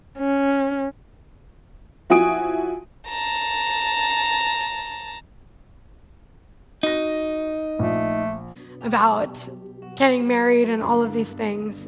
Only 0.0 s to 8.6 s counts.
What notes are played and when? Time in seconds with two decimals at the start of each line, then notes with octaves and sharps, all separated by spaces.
0.18 C#4
2.10 F3 E4 F#4 G#5 D#6 D7
3.09 A5 A#5
6.83 D#4 F#4 A#6
7.79 A#1 A3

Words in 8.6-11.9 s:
about getting married and all of these things.